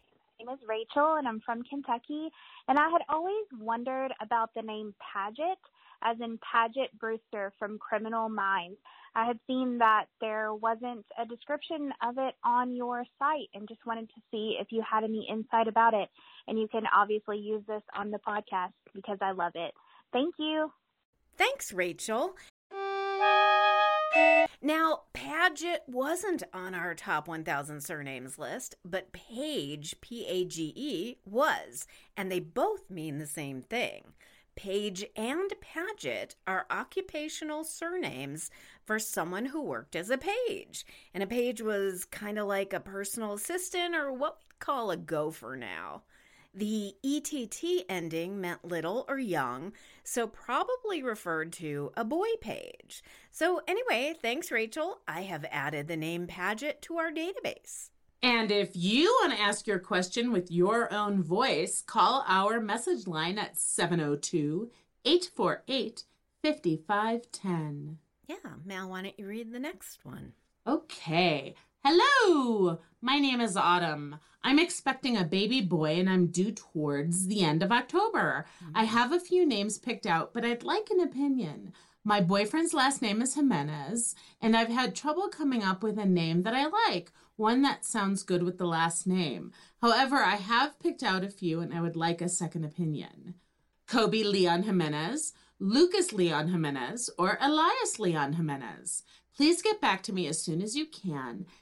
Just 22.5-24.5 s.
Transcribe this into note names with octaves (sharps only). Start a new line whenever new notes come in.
G4
D#5 G#5
D#4 E5 F#5 E7